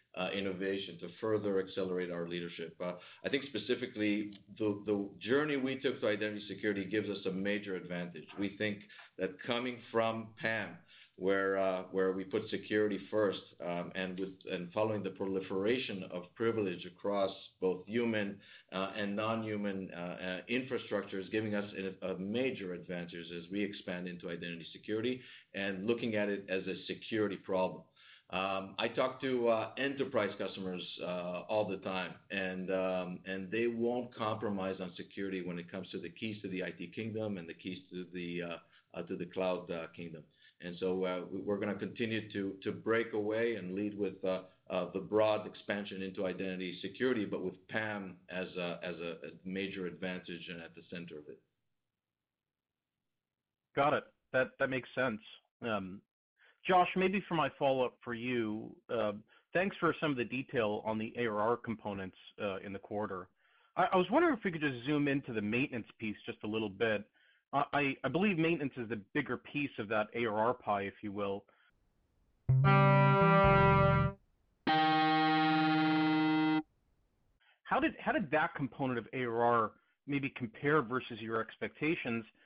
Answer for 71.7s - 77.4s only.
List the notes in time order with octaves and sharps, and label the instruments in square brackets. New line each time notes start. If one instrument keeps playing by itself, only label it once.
[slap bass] C3
[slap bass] C#3 B3 [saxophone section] G3
[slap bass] E3
F1 F2 D#3
[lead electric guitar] D#4 G5